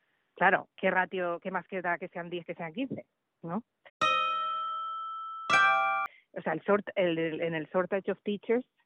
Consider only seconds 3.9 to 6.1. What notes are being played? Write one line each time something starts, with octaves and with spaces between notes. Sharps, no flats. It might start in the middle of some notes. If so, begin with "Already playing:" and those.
D#5 E6 G7
E5 G5 D6 F6 D7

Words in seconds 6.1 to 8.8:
O sea, el sort, el, en el shortage of teachers,